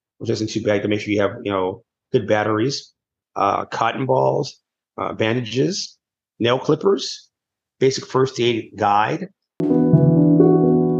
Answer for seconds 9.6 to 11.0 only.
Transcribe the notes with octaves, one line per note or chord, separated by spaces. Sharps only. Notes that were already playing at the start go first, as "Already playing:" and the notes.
Already playing: E3 D4 F#4
B3
E3
D4
F#4
B3